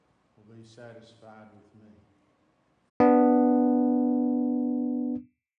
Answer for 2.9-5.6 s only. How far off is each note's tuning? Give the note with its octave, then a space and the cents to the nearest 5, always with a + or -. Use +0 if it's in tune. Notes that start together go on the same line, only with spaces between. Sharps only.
B3 +0 D4 +0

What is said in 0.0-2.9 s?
will be satisfied with me.